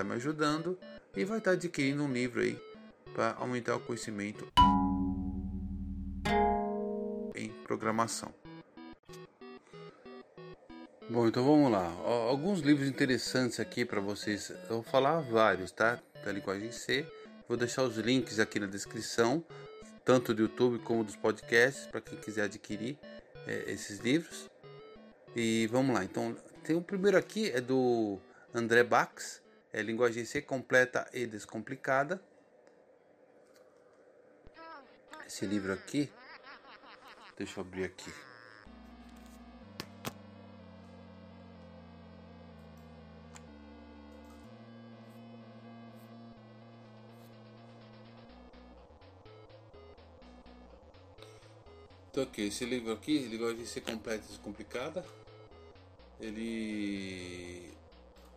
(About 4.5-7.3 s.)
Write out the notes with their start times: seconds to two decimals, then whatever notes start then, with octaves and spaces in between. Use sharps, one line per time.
4.57 D1 F#2 G3 B5
6.25 G#3 A#3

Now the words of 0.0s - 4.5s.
me ajudando e vai estar adquirindo um livro aí para aumentar o conhecimento